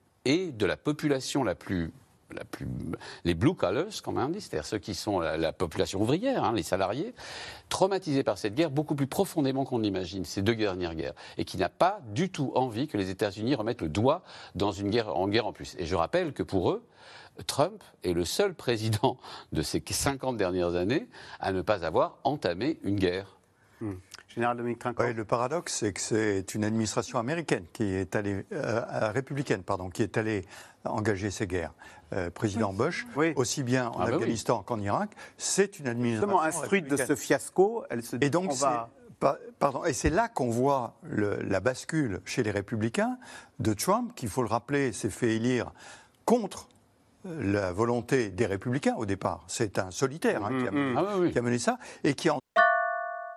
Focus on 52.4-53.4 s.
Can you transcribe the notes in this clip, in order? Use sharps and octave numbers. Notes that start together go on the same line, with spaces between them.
E5 F5 C#6 D6 F#6 A6